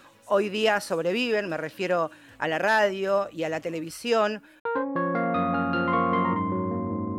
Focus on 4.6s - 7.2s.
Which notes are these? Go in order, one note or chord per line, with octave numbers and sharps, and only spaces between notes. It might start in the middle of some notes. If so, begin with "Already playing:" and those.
A#4
C#4 C5
F3 C#5
A#3 F5
F#2 D#6
C#4 F6
F3 F6
C6
A#3 C#6
F#2 C6
A#5
G#2 C6
F#3
A#3
G#2